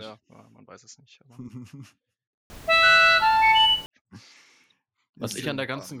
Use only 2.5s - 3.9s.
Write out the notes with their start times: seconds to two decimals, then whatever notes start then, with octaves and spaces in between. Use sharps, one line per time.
2.68 E5
2.83 F#6
3.21 A5 F6
3.42 C#7
3.55 F#7